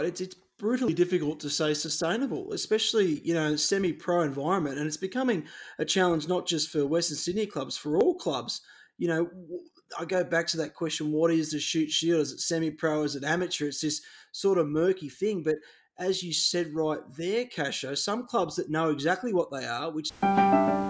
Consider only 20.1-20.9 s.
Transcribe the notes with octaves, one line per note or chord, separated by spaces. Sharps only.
G3 G5
G3 G5
D4 E5
G3 D5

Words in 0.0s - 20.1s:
It's it's brutally difficult to say sustainable, especially you know semi-pro environment, and it's becoming a challenge not just for Western Sydney clubs, for all clubs. You know, I go back to that question: What is the Shute Shield? Is it semi-pro? Is it amateur? It's this sort of murky thing, but. As you said right there, Casho, some clubs that know exactly what they are, which